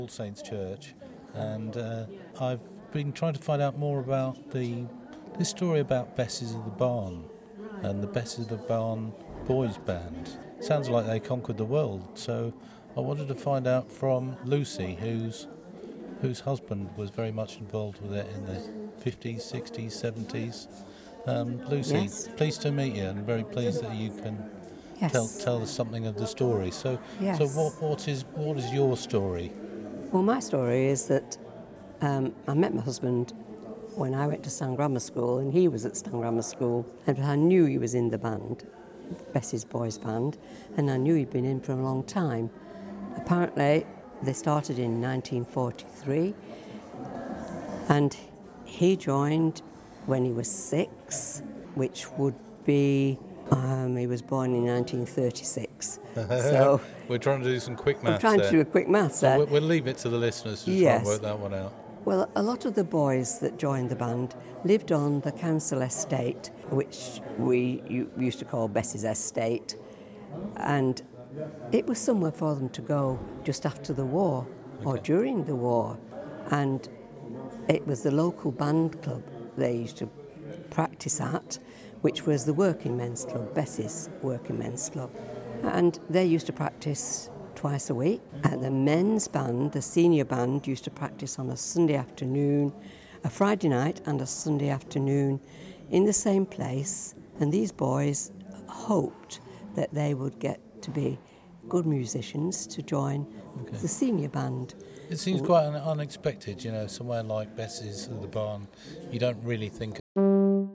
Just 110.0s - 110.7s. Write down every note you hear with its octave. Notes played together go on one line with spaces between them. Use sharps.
G3